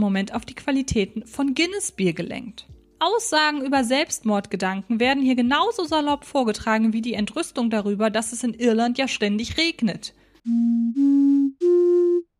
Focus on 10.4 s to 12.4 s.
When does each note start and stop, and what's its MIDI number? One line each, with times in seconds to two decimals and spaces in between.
10.46 10.89 58
10.95 11.46 61
11.61 12.17 65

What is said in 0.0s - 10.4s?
Moment auf die Qualitäten von Guinness Bier gelenkt. Aussagen über Selbstmordgedanken werden hier genauso salopp vorgetragen wie die Entrüstung darüber, dass es in Irland ja ständig regnet.